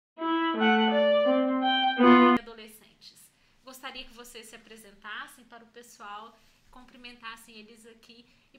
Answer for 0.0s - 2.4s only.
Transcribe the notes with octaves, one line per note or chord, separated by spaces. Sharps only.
E4
A3 F#5
D5
C4
G5
B3 F4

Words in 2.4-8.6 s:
adolescentes. Gostaria que vocês se apresentassem para o pessoal, cumprimentassem eles aqui e